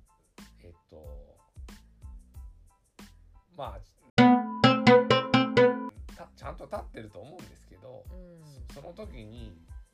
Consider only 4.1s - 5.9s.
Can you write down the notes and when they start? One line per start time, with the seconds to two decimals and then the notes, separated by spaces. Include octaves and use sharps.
4.18 B3
4.64 C4
4.87 B3
5.11 C4
5.34 C4
5.57 B3